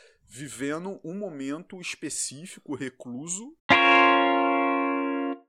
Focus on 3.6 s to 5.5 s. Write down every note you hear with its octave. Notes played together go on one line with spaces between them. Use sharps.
C#4 F4 A#4 C5 C#5